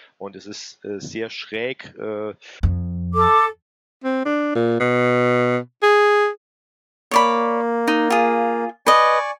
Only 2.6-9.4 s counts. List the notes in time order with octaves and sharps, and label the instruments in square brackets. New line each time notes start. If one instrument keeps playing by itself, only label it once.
[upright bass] F2
[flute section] A4 D6
[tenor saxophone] C4
D4
A#2
B2
G#4
[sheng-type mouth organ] A#3 [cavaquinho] C#5 D5 B5
[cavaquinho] D#4
F4 G#4
[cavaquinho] B4 D#5 [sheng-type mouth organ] D5 G#5 C#6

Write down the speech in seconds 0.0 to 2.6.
Und es ist äh, sehr schräg, äh,